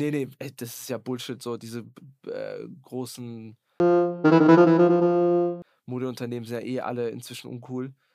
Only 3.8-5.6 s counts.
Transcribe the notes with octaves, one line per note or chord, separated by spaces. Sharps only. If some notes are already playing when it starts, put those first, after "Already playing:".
Already playing: F3
D#3
E3
D#3
E3
F3
E3
F3
F3
F3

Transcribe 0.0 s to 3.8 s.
Nee, nee, ey, das ist ja Bullshit. So, diese äh, großen